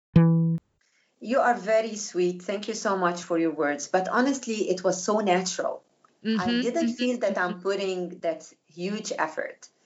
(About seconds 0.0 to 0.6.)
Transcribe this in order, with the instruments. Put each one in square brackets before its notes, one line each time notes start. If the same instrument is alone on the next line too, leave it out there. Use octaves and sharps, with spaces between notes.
[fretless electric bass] E3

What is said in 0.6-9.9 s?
You are very sweet. Thank you so much for your words. But honestly, it was so natural. Mm-hmm, I didn't mm-hmm, feel that I'm putting that huge effort.